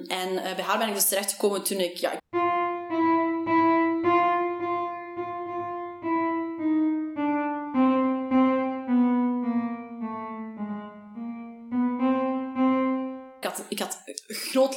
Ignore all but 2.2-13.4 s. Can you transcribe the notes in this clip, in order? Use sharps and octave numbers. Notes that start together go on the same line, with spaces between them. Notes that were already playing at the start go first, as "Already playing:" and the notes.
F4
E4
E4
F4
F4
F4
F4
E4
D#4
D4
C4
C4
B3
A#3
A3
G#3
A#3
B3
C4
C4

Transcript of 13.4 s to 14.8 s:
had, ik had groot